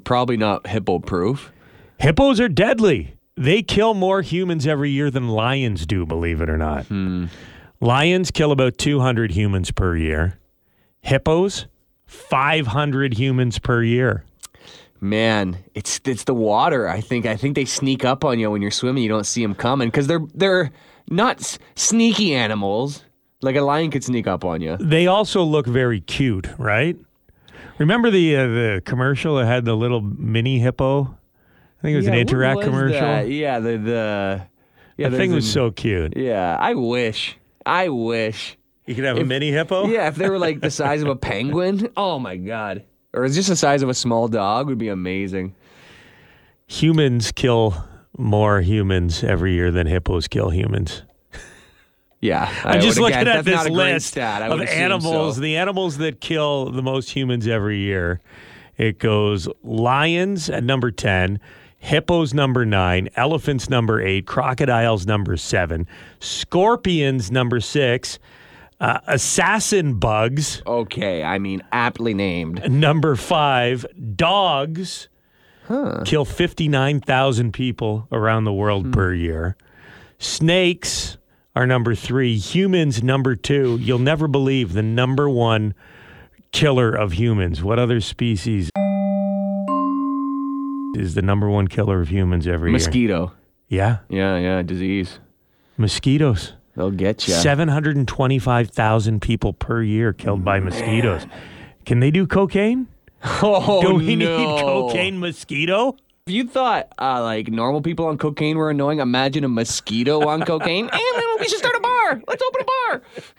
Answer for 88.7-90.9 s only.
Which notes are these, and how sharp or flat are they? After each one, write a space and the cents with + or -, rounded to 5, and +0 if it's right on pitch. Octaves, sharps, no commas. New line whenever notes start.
G3 +0 D5 +30
C#4 +0 C6 +5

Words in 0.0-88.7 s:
probably not hippo proof. Hippos are deadly. They kill more humans every year than lions do, believe it or not. Hmm. Lions kill about 200 humans per year. Hippos, 500 humans per year. Man, it's it's the water. I think I think they sneak up on you when you're swimming. You don't see them coming because they're they're not s- sneaky animals. Like a lion could sneak up on you. They also look very cute, right? Remember the uh, the commercial that had the little mini hippo? I think it was an Interac commercial. Yeah, the the yeah. the thing was so cute. Yeah, I wish. I wish. You could have a mini hippo. Yeah, if they were like the size of a penguin. Oh my god. Or it's just the size of a small dog would be amazing. Humans kill more humans every year than hippos kill humans. Yeah, I I'm just looking at that's this list of animals, so. the animals that kill the most humans every year. It goes lions at number 10, hippos number 9, elephants number 8, crocodiles number 7, scorpions number 6, uh, assassin bugs Okay, I mean aptly named. number 5, dogs kill 59,000 people around the world per year. Snakes are number three. Humans, number two. You'll never believe the number one killer of humans. What other species